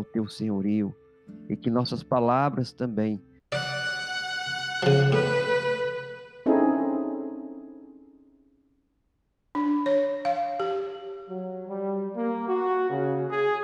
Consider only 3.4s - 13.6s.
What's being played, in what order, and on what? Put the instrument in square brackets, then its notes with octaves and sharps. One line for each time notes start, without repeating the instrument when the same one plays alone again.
[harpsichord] D5 [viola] F#5
[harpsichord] C#3 F3
[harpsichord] A2 [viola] B4
[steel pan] C4 C#4 D#4 E4 G#4 A4
[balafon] D4
C#5
F5
G4
[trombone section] F#3
G3
A#3
F#4
C#3
G#4